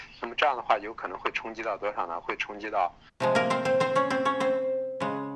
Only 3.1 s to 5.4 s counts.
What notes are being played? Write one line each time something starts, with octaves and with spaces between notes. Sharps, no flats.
C3 F3 G#3
A#3 A#4
C4 C5
C4 C5
C4 C5
C#4 C#5
C4 C5
C#4 C#5
C4 C5
C#3 G#3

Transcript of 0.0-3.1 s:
那么这样的话有可能会冲击到多少呢？会冲击到